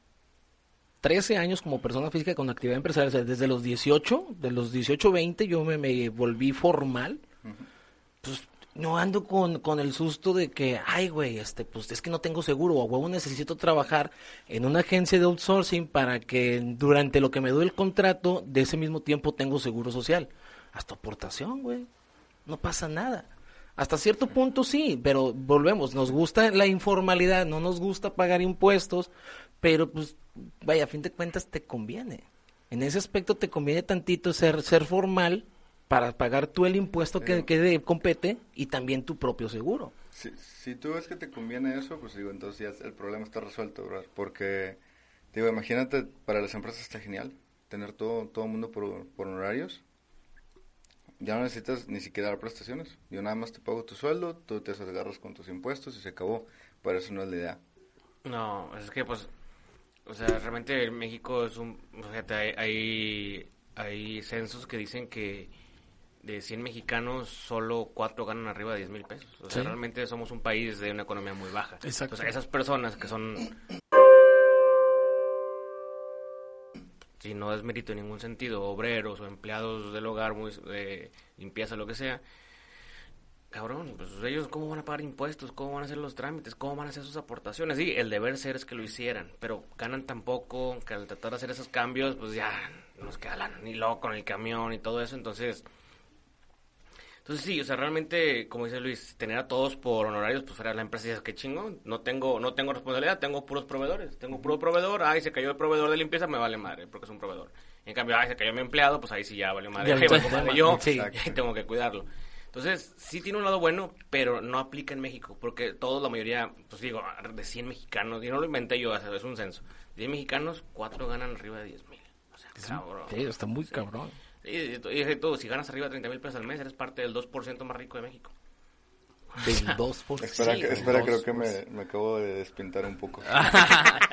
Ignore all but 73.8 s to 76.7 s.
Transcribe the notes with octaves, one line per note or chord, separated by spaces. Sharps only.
G4 C5 D5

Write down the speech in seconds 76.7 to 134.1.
si no es mérito en ningún sentido, obreros o empleados del hogar, muy, eh, limpieza, lo que sea, cabrón, pues ellos cómo van a pagar impuestos, cómo van a hacer los trámites, cómo van a hacer sus aportaciones. Sí, el deber ser es que lo hicieran, pero ganan tan poco que al tratar de hacer esos cambios, pues ya nos queda la, ni loco con el camión y todo eso, entonces... Entonces sí, o sea, realmente, como dice Luis, tener a todos por honorarios, pues fuera la empresa dice, qué chingón, no tengo, no tengo responsabilidad, tengo puros proveedores, tengo puro proveedor, ay, se cayó el proveedor de limpieza, me vale madre, porque es un proveedor. En cambio, ay, se cayó mi empleado, pues ahí sí ya vale madre, Ya ahí madre, yo, sí. y tengo que cuidarlo. Entonces, sí tiene un lado bueno, pero no aplica en México, porque todos, la mayoría, pues digo, de 100 mexicanos, y no lo inventé yo, es un censo, de 100 mexicanos, 4 ganan arriba de 10 mil. O sea, cabrón. Sí, está muy cabrón. Y, y, todo, si ganas arriba de 30 mil pesos al mes, eres parte del 2% más rico de México. Del 2%. espera, espera creo que me, me, acabo de despintar un poco.